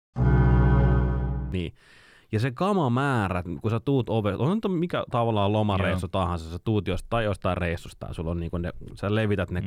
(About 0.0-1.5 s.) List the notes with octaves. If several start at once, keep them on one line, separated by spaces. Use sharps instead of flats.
B1 C#3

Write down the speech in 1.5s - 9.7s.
niin. Ja se kamamäärä, kun sä tuut ove, on nyt mikä tavallaan lomareissu Joo. tahansa, sä tuut jostain, jostain reissusta ja sulla on niinku ne, sä levität ne Mm.